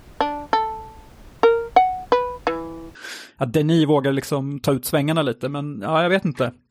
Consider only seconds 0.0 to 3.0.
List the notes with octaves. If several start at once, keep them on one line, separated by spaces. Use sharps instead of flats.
D4
A4
A#4
F#5
B4
E3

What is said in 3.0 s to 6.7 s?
att Denis vågar liksom ta ut svängarna lite, men ja, jag vet inte.